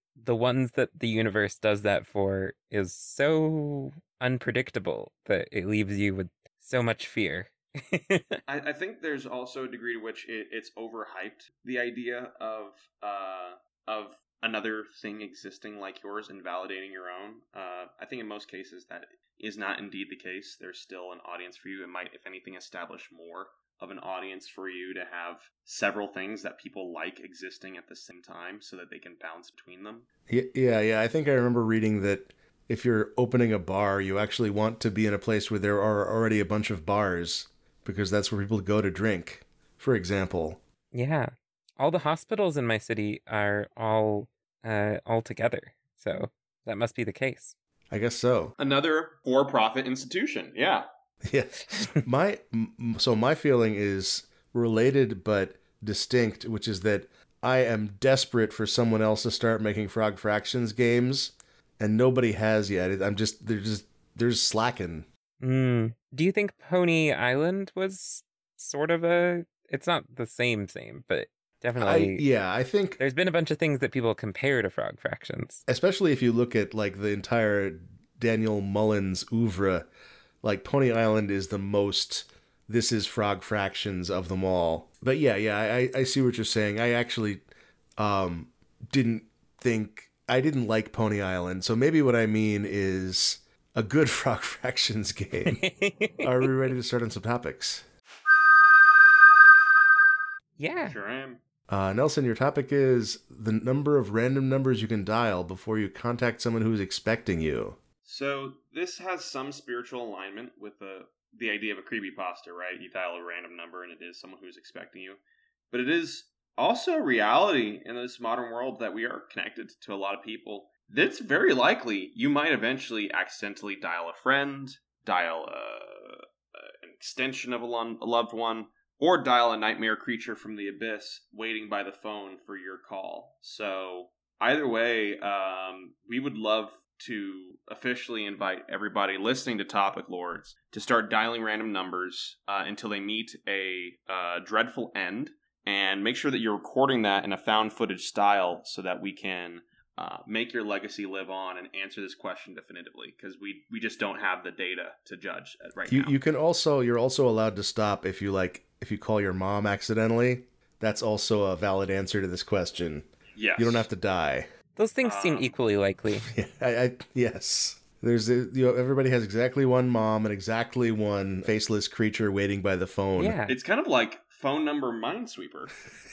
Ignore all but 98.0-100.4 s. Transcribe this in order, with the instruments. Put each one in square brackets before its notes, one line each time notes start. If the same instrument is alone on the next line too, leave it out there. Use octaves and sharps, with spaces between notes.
[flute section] D#6 G6